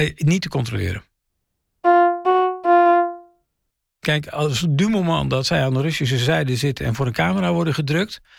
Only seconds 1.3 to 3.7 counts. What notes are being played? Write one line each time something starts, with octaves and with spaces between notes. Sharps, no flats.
F4
F#4
F4